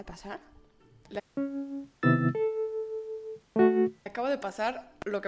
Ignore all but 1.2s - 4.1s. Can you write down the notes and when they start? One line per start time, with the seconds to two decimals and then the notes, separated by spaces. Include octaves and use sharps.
1.37 C#4
2.03 C3 D#3 B3 E4 E6 A6
2.35 A4
3.56 A3 F#4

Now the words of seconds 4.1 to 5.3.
acaba de pasar lo que